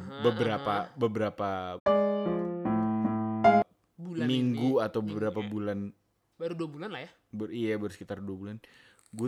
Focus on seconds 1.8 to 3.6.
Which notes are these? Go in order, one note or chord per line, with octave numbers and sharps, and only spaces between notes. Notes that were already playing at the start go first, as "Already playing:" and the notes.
G#3 D5
F3
A2
A2
G#3 F5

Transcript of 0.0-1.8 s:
Aha, beberapa beberapa